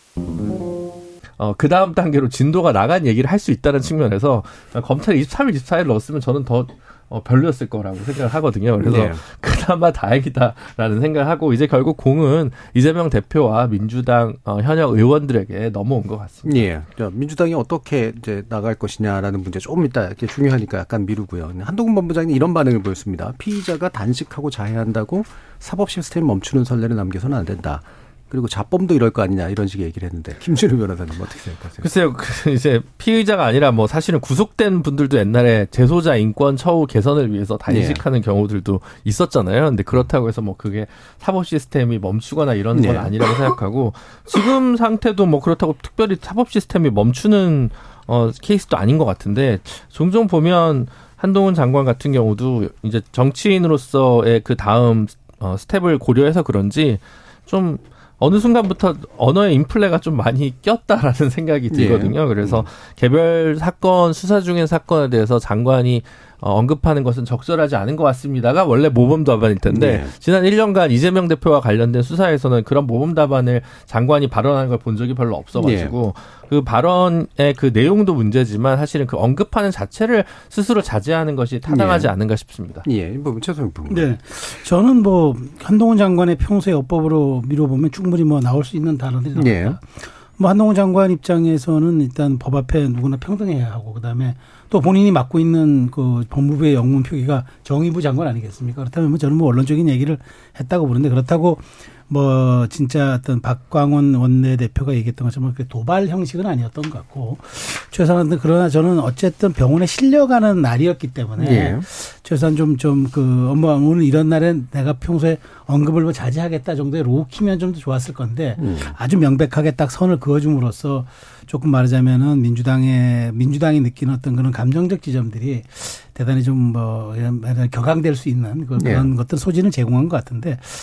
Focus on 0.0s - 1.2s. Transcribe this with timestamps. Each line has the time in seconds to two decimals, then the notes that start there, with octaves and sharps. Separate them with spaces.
0.17 F2
0.28 E2
0.39 G#2
0.49 F#3
0.60 F3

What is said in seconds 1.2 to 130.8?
어, 그 다음 단계로 진도가 나간 얘기를 할 수 있다는 측면에서 검찰이 23일, 24일 넣었으면 저는 더 어, 별로였을 거라고 생각을 하거든요. 그래서 네. 그나마 다행이다라는 생각을 하고 이제 결국 공은 이재명 대표와 민주당 어, 현역 의원들에게 넘어온 것 같습니다. 예. 자, 민주당이 어떻게 이제 나갈 것이냐라는 문제 조금 이따 이렇게 중요하니까 약간 미루고요. 한동훈 본부장이 이런 반응을 보였습니다. 피의자가 단식하고 자해한다고 사법 시스템 멈추는 선례를 남겨서는 안 된다. 그리고 자범도 이럴 거 아니냐 이런 식의 얘기를 했는데 김준우 변호사님 어떻게 생각하세요? 글쎄요, 그 이제 피의자가 아니라 뭐 사실은 구속된 분들도 옛날에 재소자 인권 처우 개선을 위해서 단식하는 경우들도 있었잖아요. 근데 그렇다고 해서 뭐 그게 사법 시스템이 멈추거나 이런 건 네. 아니라고 생각하고 지금 상태도 뭐 그렇다고 특별히 사법 시스템이 멈추는 어 케이스도 아닌 것 같은데 종종 보면 한동훈 장관 같은 경우도 이제 정치인으로서의 그 다음 어 스텝을 고려해서 그런지 좀 어느 순간부터 언어의 인플레가 좀 많이 꼈다라는 생각이 들거든요. 그래서 개별 사건 수사 중인 사건에 대해서 장관이 어, 언급하는 것은 적절하지 않은 것 같습니다가 원래 모범 답안일 텐데 네. 지난 1년간 이재명 대표와 관련된 수사에서는 그런 모범 답안을 장관이 발언하는 걸 본 적이 별로 없어가지고 그 발언의 그 내용도 문제지만 사실은 그 언급하는 자체를 스스로 자제하는 것이 타당하지 네. 않은가 싶습니다. 예, 이 부분 최소영 부분. 네. 저는 뭐 한동훈 장관의 평소의 어법으로 미뤄보면 충분히 뭐 나올 수 있는 단어들이 나옵니다. 예. 뭐 한동훈 장관 입장에서는 일단 법 앞에 누구나 평등해야 하고 그다음에 또 본인이 맡고 있는 그 법무부의 영문 표기가 정의부 장관 아니겠습니까? 그렇다면 뭐 저는 뭐 원론적인 얘기를 했다고 보는데 그렇다고 뭐 진짜 어떤 박광원 원내대표가 얘기했던 것처럼 그 도발 형식은 아니었던 것 같고 최소한 그러나 저는 어쨌든 병원에 실려가는 날이었기 때문에 예. 최소한 좀 좀 그 엄마 오늘 이런 날엔 내가 평소에 언급을 뭐 자제하겠다 정도의 로키면 좀 더 좋았을 건데 음. 아주 명백하게 딱 선을 그어줌으로써 조금 말하자면은 민주당의 민주당이 느끼는 어떤 그런 감정적 지점들이 대단히 좀뭐 격앙될 수 있는 그- 그런 예. 것들 소지는 제공한 것 같은데